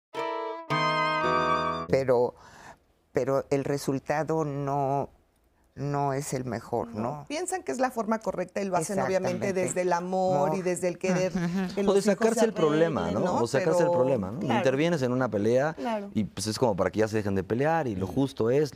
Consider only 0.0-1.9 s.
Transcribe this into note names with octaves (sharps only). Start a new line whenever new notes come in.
E4 A4 A#4 D5
D#3 A3 B3 D#4 C6
E2 F#4 D6 D#6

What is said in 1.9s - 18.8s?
pero, pero el resultado no, no es el mejor, ¿no? Piensan que es la forma correcta y lo hacen obviamente desde el amor y desde el querer. que O de sacarse se el problema, ¿no? O sacarse el problema, ¿no? claro, Intervienes en una pelea Claro. y pues es como para que ya se dejen de pelear y lo justo es,